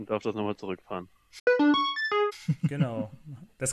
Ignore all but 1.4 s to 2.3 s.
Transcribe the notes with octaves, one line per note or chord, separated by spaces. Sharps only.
B4
D4
C#6
A6
G#4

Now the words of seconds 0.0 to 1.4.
und darf das nochmal zurückfahren.